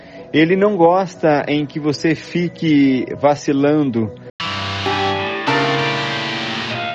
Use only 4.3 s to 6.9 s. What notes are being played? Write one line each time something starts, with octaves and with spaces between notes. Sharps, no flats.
G2 E3
D4 G4 G#5
A2
C#3 A3 C4 D4 A#4 A5
A#2 G4
D#5 F5